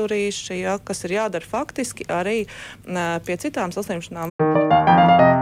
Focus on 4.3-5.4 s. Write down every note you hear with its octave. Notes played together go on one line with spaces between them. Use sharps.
D#3
D#3 D5
D#2 F5
F2 G5
F5
F2
F5
C3 D#5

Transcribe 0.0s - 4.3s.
rokturīši, ja, kas ir jādara faktiski arī pie citām saslimšanām.